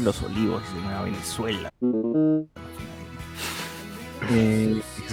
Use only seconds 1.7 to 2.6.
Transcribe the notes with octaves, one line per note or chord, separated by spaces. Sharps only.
B2
A2
A#2
D#3